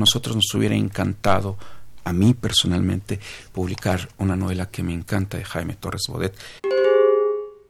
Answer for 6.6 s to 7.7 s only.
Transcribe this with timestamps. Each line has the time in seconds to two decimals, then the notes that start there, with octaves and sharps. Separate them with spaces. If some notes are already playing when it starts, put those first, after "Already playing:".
6.64 G4
6.71 C5
6.78 G4
6.84 G#4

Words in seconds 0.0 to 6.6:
nosotros nos hubiera encantado, a mí personalmente, publicar una novela que me encanta de Jaime Torres Bodet,